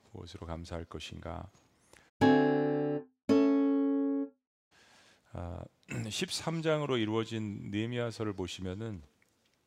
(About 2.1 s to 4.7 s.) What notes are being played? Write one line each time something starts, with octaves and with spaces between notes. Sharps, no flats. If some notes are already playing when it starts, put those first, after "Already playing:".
D3 C4 F#4 G#5
C#4 A4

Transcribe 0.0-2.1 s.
무엇으로 감사할 것인가?